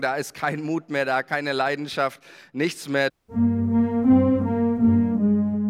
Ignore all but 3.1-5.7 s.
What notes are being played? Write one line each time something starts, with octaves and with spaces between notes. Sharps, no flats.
G2 A#3
A#3
G2 C4
A#3
G2 A#3
G#3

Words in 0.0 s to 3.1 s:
Da ist kein Mut mehr, da keine Leidenschaft, nichts mehr.